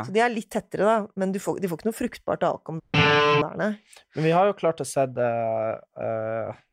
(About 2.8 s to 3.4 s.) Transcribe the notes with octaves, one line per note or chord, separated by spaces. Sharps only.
D3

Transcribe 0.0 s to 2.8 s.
Så de er litt tettere, da, men du får, de får ikke noe fruktbart avkom